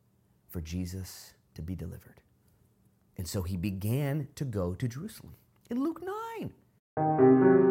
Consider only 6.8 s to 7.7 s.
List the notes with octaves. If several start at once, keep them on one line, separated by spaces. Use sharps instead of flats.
D#3
C3
F#3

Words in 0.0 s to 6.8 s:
for Jesus to be delivered. And so he began to go to Jerusalem in Luke 9.